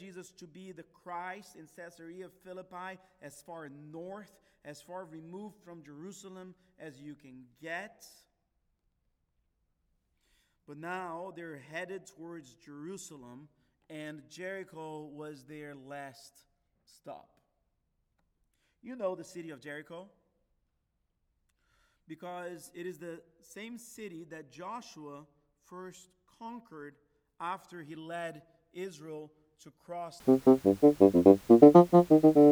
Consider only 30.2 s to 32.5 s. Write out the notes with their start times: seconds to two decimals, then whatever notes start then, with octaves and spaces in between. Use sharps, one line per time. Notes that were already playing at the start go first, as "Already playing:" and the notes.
30.28 C3
30.47 C3
30.65 G2
30.83 D3
31.01 G2
31.14 F2
31.26 G2
31.50 A#2
31.62 D3
31.75 F3
31.93 F3
32.11 D#3
32.23 D#3
32.36 D3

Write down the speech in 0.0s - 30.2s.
Jesus to be the Christ in Caesarea Philippi, as far north, as far removed from Jerusalem as you can get. But now they're headed towards Jerusalem, and Jericho was their last stop. You know the city of Jericho because it is the same city that Joshua first conquered after he led Israel to cross